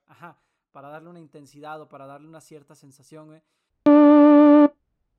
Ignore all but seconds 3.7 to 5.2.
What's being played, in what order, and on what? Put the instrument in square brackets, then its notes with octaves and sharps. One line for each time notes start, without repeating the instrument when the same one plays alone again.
[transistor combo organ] D4